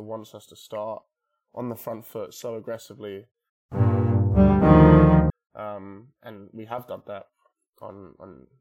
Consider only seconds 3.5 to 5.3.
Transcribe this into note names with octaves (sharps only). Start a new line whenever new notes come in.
G2 A#2
D2 G3
D2 D#3 F3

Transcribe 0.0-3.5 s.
wants us to start on the front foot so aggressively,